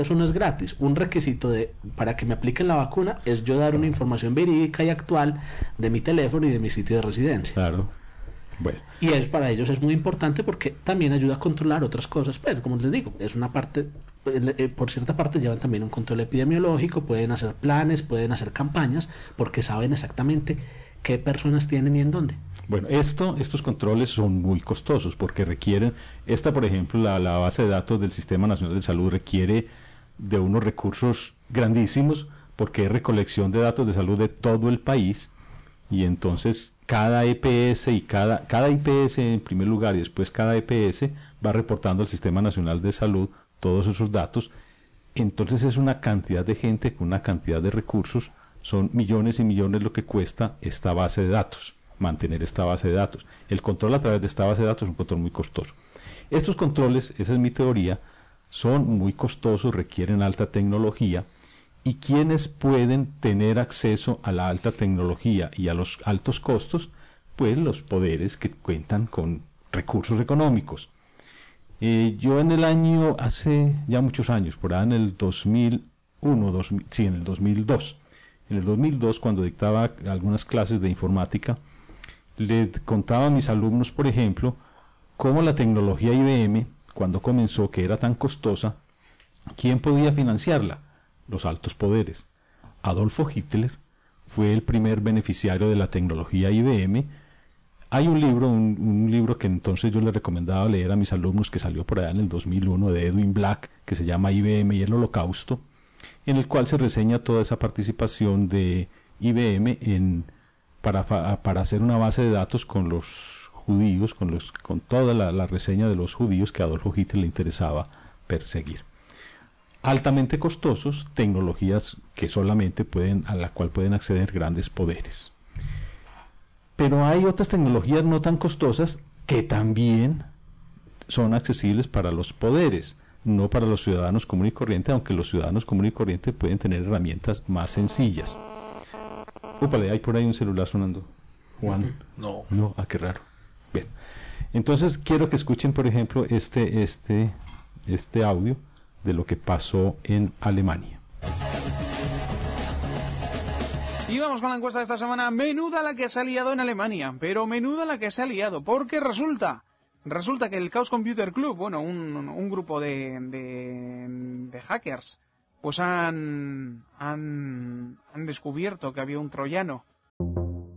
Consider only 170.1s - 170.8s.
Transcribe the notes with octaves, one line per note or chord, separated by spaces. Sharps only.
F2
F2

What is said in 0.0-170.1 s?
eso no es gratis. Un requisito de para que me apliquen la vacuna es yo dar una información verídica y actual de mi teléfono y de mi sitio de residencia. Claro. Y es para ellos es muy importante porque también ayuda a controlar otras cosas. Pues, como les digo, es una parte, eh, por cierta parte llevan también un control epidemiológico, pueden hacer planes, pueden hacer campañas, porque saben exactamente qué personas tienen y en dónde. Bueno, esto, estos controles son muy costosos porque requieren, esta por ejemplo, la, base de datos del Sistema Nacional de Salud requiere de unos recursos grandísimos porque es recolección de datos de salud de todo el país y entonces cada EPS y cada, cada IPS en primer lugar y después cada EPS va reportando al Sistema Nacional de Salud todos esos datos. Entonces es una cantidad de gente con una cantidad de recursos, son millones y millones lo que cuesta esta base de datos, mantener esta base de datos. El control a través de esta base de datos es un control muy costoso. Estos controles, esa es mi teoría, son muy costosos, requieren alta tecnología y quienes pueden tener acceso a la alta tecnología y a los altos costos, pues los poderes que cuentan con recursos económicos. Eh, yo en el año, hace ya muchos años, por ahí en el 2001, 2000, sí, en el 2002, en el 2002 cuando dictaba algunas clases de informática, le contaba a mis alumnos, por ejemplo, cómo la tecnología IBM, cuando comenzó, que era tan costosa, ¿quién podía financiarla? los altos poderes. Adolfo Hitler fue el primer beneficiario de la tecnología IBM. Hay un libro, un, libro que entonces yo le recomendaba leer a mis alumnos que salió por allá en el 2001 de Edwin Black, que se llama IBM y el Holocausto, en el cual se reseña toda esa participación de IBM en, para, para hacer una base de datos con los judíos, con, los, con toda la, reseña de los judíos que a Adolfo Hitler le interesaba perseguir altamente costosos, tecnologías que solamente pueden, a la cual pueden acceder grandes poderes. Pero hay otras tecnologías no tan costosas que también son accesibles para los poderes, no para los ciudadanos común y corriente, aunque los ciudadanos común y corriente pueden tener herramientas más sencillas. Úpale, hay por ahí un celular sonando. Juan. No. No, ah, qué raro. Bien. Entonces quiero que escuchen, por ejemplo, este, este, este audio de lo que pasó en Alemania. Y vamos con la encuesta de esta semana. Menuda la que se ha liado en Alemania, pero menuda la que se ha liado, porque resulta, resulta que el Chaos Computer Club, bueno, un, grupo de, de, hackers, pues han, han, han descubierto que había un troyano,